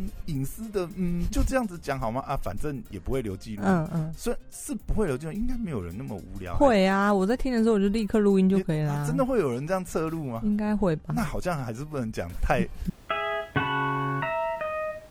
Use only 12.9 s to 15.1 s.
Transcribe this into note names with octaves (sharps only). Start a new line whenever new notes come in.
G#4 E5
C#3 F#4 F#5 A5 B5
E5 A#5
D#5